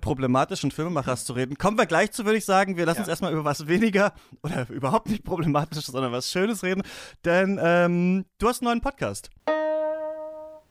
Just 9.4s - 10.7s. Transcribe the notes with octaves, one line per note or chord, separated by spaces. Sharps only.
D#4